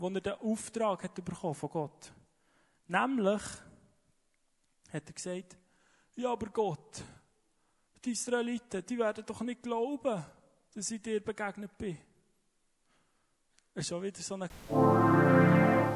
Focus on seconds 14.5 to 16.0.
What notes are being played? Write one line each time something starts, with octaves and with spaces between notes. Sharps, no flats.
A2 D3 F3 C4